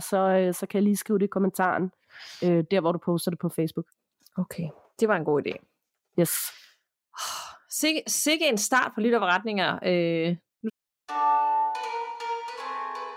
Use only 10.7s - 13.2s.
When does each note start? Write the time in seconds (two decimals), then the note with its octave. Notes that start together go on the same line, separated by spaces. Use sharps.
11.09 D4 F#4 A4
11.75 B4
11.83 A#4
12.20 A#4
12.48 B4
12.57 A3 C4 G#4 C5
12.95 B4